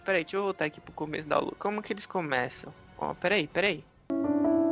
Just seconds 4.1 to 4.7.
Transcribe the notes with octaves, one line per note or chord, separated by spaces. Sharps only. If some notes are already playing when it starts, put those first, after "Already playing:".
Already playing: C#4 E4
D4
E4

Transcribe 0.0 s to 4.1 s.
Peraí, deixa eu voltar aqui pro começo da luta. Como que eles começam? Ó, peraí, peraí.